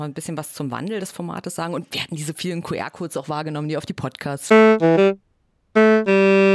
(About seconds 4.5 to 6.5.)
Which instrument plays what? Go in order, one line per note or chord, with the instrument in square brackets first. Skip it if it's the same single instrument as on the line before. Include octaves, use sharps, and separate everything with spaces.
[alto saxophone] A3
E3
G3
A3
G3